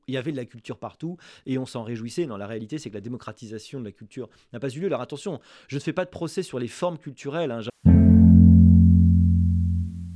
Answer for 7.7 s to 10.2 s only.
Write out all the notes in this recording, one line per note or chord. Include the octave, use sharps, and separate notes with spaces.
F2 F3 A3 C4